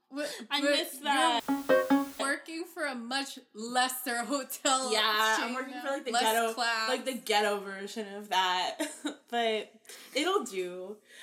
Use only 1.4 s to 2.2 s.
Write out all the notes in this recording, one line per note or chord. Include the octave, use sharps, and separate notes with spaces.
C#4
F#4 C5 D#5
C#4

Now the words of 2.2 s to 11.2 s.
You're working for a much lesser hotel. Yeah, I'm working for like the Less ghetto, class. like the ghetto version of that. but it'll do.